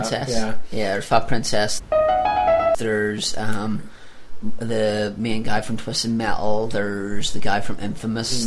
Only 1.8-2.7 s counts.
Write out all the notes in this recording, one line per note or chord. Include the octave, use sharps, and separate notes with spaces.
D#5
F#5
G#5
F#5
E5
E5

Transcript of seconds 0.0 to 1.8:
Princess. Yeah. yeah. There's Fat Princess.